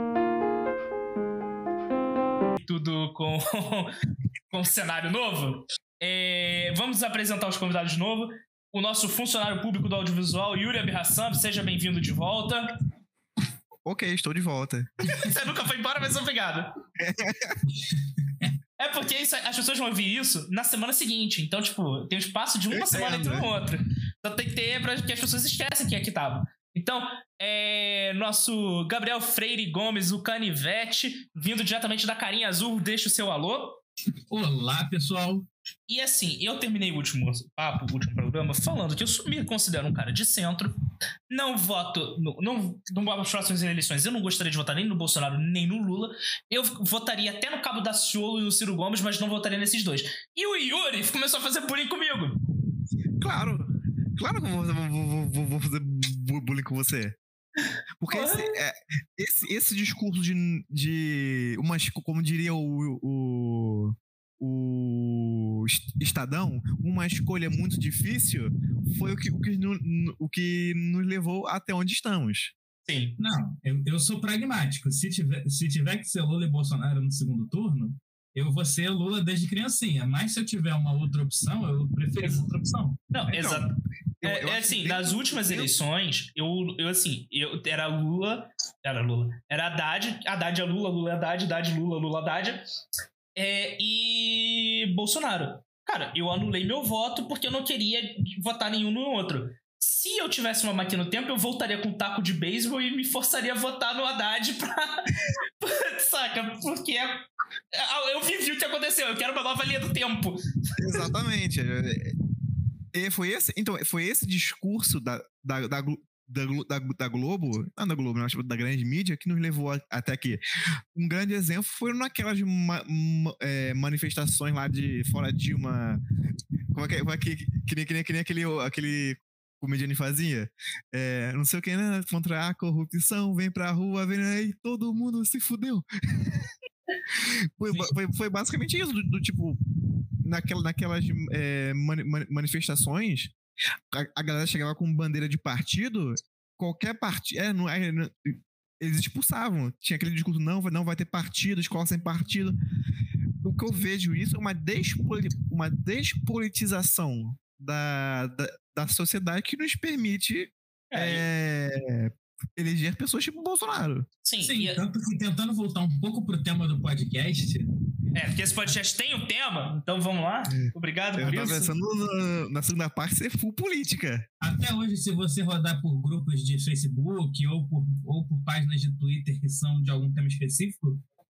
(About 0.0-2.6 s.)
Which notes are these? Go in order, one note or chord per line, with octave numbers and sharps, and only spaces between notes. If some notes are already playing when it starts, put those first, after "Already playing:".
Already playing: A#3
F4
G#4
C5
G#4
G#3
G#4
F4
C4
C4
G3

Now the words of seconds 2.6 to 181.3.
tudo com com um cenário novo, é, vamos apresentar os convidados de novo. O nosso funcionário público do audiovisual, Yuri Abirhassan, seja bem-vindo de volta. Ok, estou de volta. Você nunca foi embora, mas obrigado. É porque isso, as pessoas vão ouvir isso na semana seguinte. Então, tipo, tem um espaço de uma Eu semana entendo, entre um né? outro. Então tem que ter pra que as pessoas esquecem quem é que tava. Então, é, nosso Gabriel Freire Gomes, o Canivete, vindo diretamente da Carinha Azul, deixa o seu alô. Olá, pessoal. E assim, eu terminei o último papo, o último programa, falando que eu me considero um cara de centro. Não voto. No, não, não nas próximas eleições. Eu não gostaria de votar nem no Bolsonaro nem no Lula. Eu votaria até no Cabo da Ciolo e no Ciro Gomes, mas não votaria nesses dois. E o Yuri começou a fazer bullying comigo. Claro, claro que eu vou, vou- vou- fazer bu- bullying com você. Porque esse, é, esse, esse discurso de, de umas, como diria o, o, o est- Estadão, uma escolha muito difícil, foi o que, o, que, o que nos levou até onde estamos. Sim. Não, eu, eu sou pragmático. Se tiver, se tiver que ser Lula e Bolsonaro no segundo turno, eu vou ser Lula desde criancinha. Mas se eu tiver uma outra opção, eu prefiro essa outra opção. Não, Então, exato. É, é assim, nas últimas eleições, eu, eu assim, eu era Lula, era Lula, era Haddad, Haddad é Lula, Lula é Haddad, Haddad, Lula, Lula, Haddad, é, e Bolsonaro. Cara, eu anulei meu voto porque eu não queria votar nenhum no outro. Se eu tivesse uma máquina no tempo, eu voltaria com um taco de beisebol e me forçaria a votar no Haddad pra. Saca? Porque é- eu vivi o que aconteceu, eu quero uma nova linha do tempo. Exatamente. É, é, foi esse, então, foi esse discurso da, da, da, da, da, da Globo, não da Globo, não, tipo, da grande mídia, que nos levou a- até aqui. Um grande exemplo foi naquelas ma- ma- é, manifestações lá de fora Dilma. Como é que, como é que, que, nem, que, nem, que nem aquele, aquele comediante fazia? É, não sei o que, né? Contra a corrupção, vem pra rua, vem aí, todo mundo se fudeu. Foi, foi, foi basicamente isso, do, do tipo, naquela, naquelas é, mani- manifestações, a, a galera chegava com bandeira de partido, qualquer partido. É, não, é, não- eles expulsavam. Tinha aquele discurso: não, vai- não vai ter partido, escola sem partido. O que eu vejo isso é uma, despoli, uma despolitização da, da, da sociedade que nos permite É, é, eleger pessoas tipo Bolsonaro. sim, Sim, e- tanto que tentando voltar um pouco pro tema do podcast, É, porque esse podcast tem um tema, então vamos lá. Obrigado Eu por tava isso. pensando no- na segunda parte ser full política. até hoje, se você rodar por grupos de Facebook ou por, ou por páginas de Twitter que são de algum tema específico,